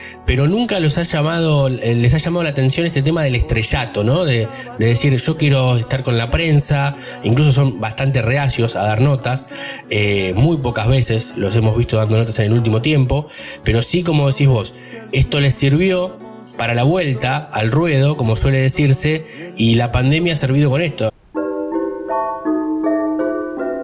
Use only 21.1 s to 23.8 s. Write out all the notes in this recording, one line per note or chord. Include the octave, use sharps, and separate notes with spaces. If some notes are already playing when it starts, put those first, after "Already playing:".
D#4 G4 B4 D5
E4 G4 C5
C5 E5 A5 C#6
D#4 F#4 A4
D#4 G#4 C5 E5
F4 G#4 C5
C#4 F#4 B4 E5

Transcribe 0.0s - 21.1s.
pero nunca los ha llamado, les ha llamado la atención este tema del estrellato, ¿no? De, de decir, yo quiero estar con la prensa, incluso son bastante reacios a dar notas, eh, muy pocas veces los hemos visto dando notas en el último tiempo, pero sí como decís vos, esto les sirvió para la vuelta al ruedo, como suele decirse, y la pandemia ha servido con esto,